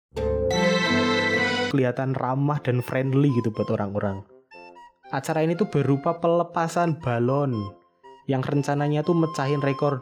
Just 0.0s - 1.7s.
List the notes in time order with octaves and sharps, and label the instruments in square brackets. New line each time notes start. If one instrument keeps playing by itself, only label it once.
[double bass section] D2 [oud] G#2 C4 A4
[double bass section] F3 G3 [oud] F#4 [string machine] A4 C5 [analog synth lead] B6
[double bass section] G2 E3 B3 [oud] E4
[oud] D#3 A#3 [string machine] B4 F#5 B5